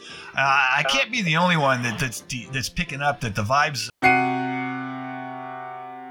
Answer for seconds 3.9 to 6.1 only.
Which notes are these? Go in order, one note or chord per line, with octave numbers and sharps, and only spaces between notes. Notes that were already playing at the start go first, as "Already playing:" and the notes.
C3 F#4 F#5 C7 C#7 D#7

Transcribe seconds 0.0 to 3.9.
Uh, I can't be the only one that, that's that's picking up that the vibes.